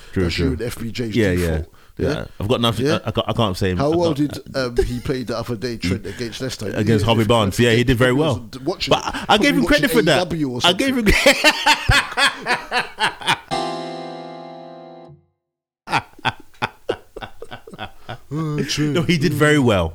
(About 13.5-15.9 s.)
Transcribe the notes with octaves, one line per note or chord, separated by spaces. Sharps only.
E3 F3 B3 C4 G4 C5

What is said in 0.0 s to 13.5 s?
true, That's true. you and FBJ's Yeah, default. yeah, yeah. I've got nothing. Yeah. I, can't, I can't say. How well did um, he play the other day, Trent, against Leicester? against Harvey Barnes? Yeah, he did very well. Watching But I- I gave him credit for that. I gave him.